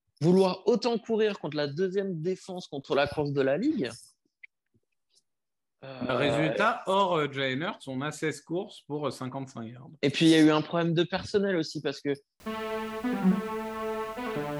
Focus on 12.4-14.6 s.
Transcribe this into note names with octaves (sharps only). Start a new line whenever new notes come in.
A3
B3
G3
F#3
A3
B3
A3
D3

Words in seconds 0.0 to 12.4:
vouloir autant courir contre la deuxième défense contre la course de la ligue. euh, résultat, hors euh, Hurts, on a 16 courses pour euh, 55 yards. Et puis, il y a eu un problème de personnel aussi parce que